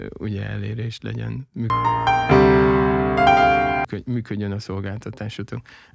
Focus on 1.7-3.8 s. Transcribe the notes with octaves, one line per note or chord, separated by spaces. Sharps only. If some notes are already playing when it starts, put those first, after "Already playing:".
Already playing: A#1 A#2 C6
A#5
G5
D2 C3 G3
F5
G5
F5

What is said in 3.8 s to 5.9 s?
működjön a szolgáltatásotok.